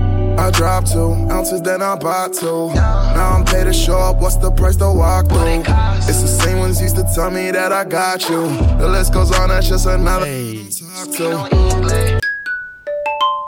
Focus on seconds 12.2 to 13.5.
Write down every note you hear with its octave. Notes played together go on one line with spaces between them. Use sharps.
G#6
F#6
D5
A5
C6